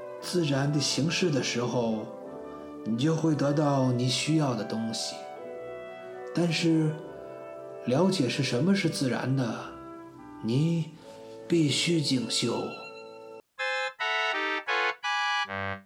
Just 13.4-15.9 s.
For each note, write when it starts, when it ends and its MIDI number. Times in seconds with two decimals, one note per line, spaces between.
13.59 13.87 72
13.59 13.87 80
13.59 13.87 88
13.59 13.87 93
14.00 14.32 69
14.00 14.32 76
14.00 14.32 78
14.00 14.32 82
14.00 14.32 83
14.33 14.58 63
14.33 14.58 67
14.33 14.58 69
14.67 14.89 65
14.67 14.89 69
14.67 14.89 71
14.67 14.89 73
14.67 14.89 78
14.67 14.89 80
15.03 15.43 80
15.03 15.43 83
15.03 15.43 86
15.03 15.43 90
15.47 15.72 43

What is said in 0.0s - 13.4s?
自然的行事的时候，你就会得到你需要的东西。”但是，了解是什么是自然的，你必须精修。